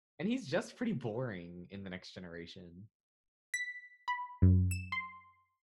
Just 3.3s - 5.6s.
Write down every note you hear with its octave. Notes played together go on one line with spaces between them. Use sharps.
B6
B5
F#2
E7
C6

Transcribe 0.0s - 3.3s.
And he's just pretty boring in the next generation.